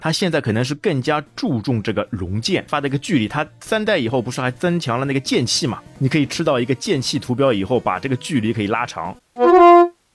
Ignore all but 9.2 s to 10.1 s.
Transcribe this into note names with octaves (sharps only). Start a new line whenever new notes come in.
B3
F4
F#4
F4